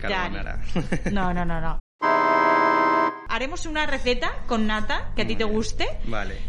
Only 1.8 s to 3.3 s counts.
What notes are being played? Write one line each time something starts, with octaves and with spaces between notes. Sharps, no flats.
E2 C3 D#4 E4 C6